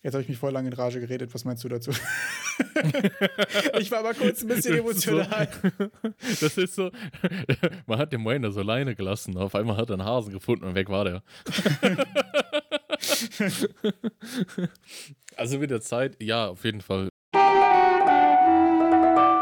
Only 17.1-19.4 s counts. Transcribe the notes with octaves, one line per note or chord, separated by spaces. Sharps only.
G4 A#5
G5
F#5
F#4 G5
G5
D4 F#5
E4
E5
F#5
E5
D5